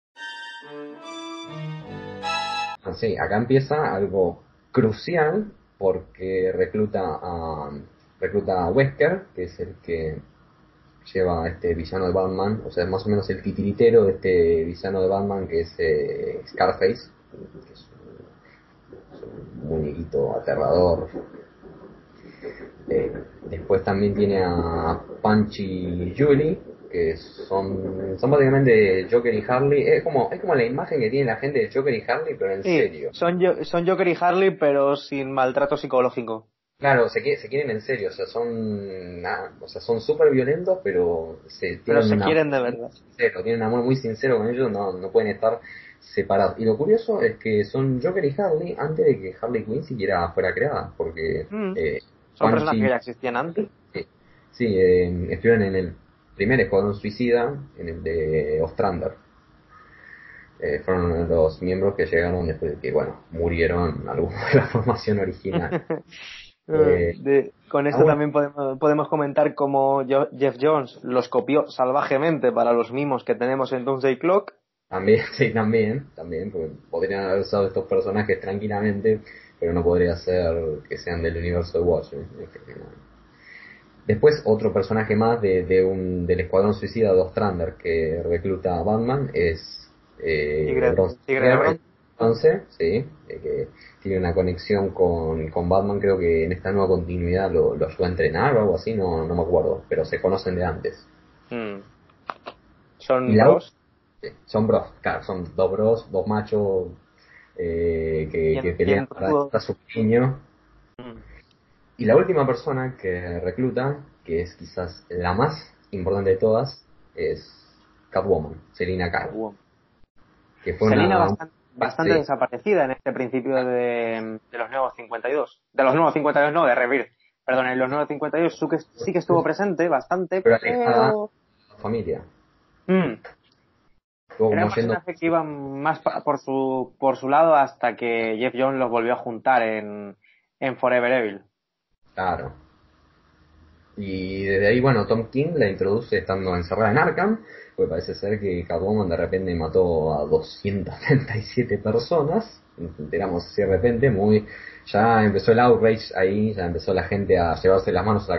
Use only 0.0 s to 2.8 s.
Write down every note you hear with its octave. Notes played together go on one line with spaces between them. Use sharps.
A#5 G6 A6
D3
E4 D6
D#3 D#4
G1 B3 A4
E5 G#5 A5 B5 E6 F6